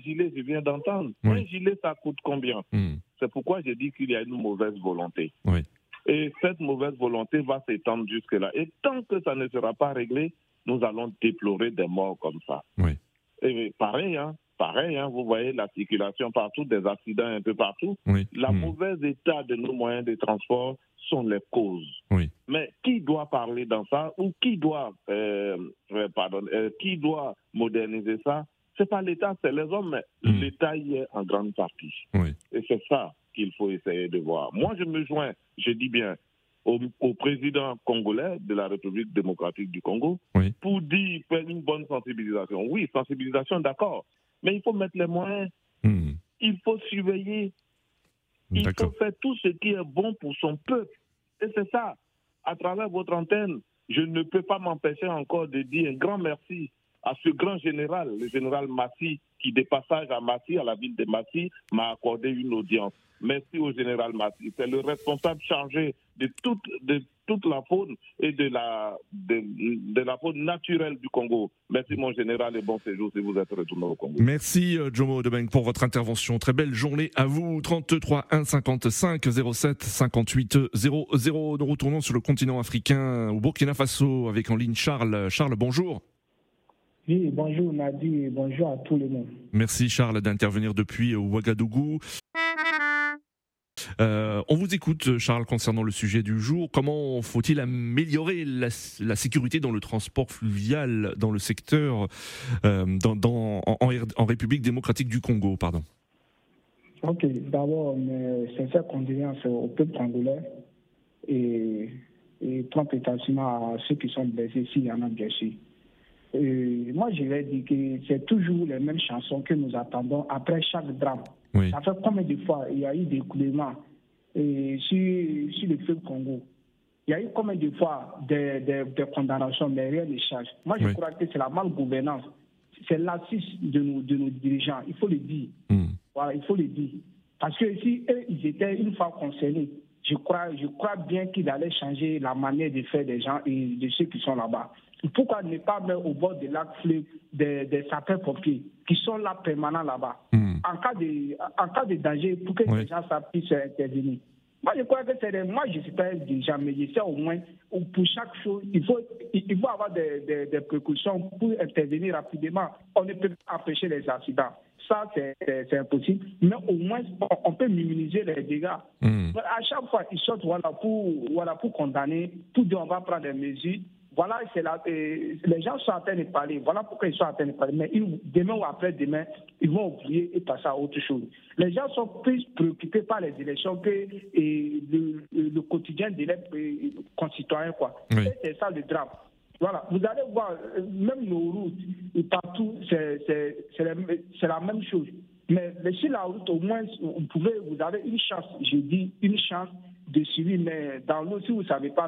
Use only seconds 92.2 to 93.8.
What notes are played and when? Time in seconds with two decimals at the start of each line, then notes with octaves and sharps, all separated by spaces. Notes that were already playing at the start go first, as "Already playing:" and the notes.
92.35 E4
92.57 D#4
92.64 E4
92.71 D#4
92.79 D4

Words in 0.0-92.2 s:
gilets Je viens d'entendre. Oui. Un gilet, ça coûte combien Hmm. C'est pourquoi j'ai dit qu'il y a une mauvaise volonté. Oui. Et cette mauvaise volonté va s'étendre jusque-là. Et tant que ça ne sera pas réglé, nous allons déplorer des morts comme ça. Oui. Et pareil, hein, pareil, hein, vous voyez la circulation partout, des accidents un peu partout. Oui. La Hmm. mauvais état de nos moyens de transport sont les causes. Oui. Mais qui doit parler dans ça ou qui doit, euh, euh, pardon, euh, qui doit moderniser ça? C'est pas l'État, c'est les hommes, mais Mm. l'État y est en grande partie. Oui. Et c'est ça qu'il faut essayer de voir. Moi, je me joins, je dis bien, au, au président congolais de la République démocratique du Congo Oui. pour dire faire une bonne sensibilisation. Oui, sensibilisation, d'accord, mais il faut mettre les moyens. Hmm. Il faut surveiller il faut faire tout ce qui est bon pour son peuple. Et c'est ça. À travers votre antenne, je ne peux pas m'empêcher encore de dire un grand merci à ce grand général, le général Massi, qui de passage à Massi, à la ville de Massi, m'a accordé une audience. Merci au général Massi. C'est le responsable chargé de toute, de toute la faune et de la, de, la faune naturelle du Congo. Merci mon général et bon séjour si vous êtes retourné au Congo. Merci euh, Jomo Debeng pour votre intervention. Très belle journée à vous. 33 1 55 07 58 00. Nous retournons sur le continent africain au Burkina Faso avec en ligne Charles. Charles, bonjour. Oui, bonjour Nadi et bonjour à tout le monde. Merci Charles d'intervenir depuis Ouagadougou.